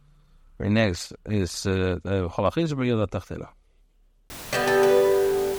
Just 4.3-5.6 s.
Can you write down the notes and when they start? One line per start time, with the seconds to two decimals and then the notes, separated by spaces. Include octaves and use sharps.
4.53 D3 G3 B3
4.67 A4
4.83 B4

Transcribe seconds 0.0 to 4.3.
reneges is uh, Halachiz, but Yoda Tachtina.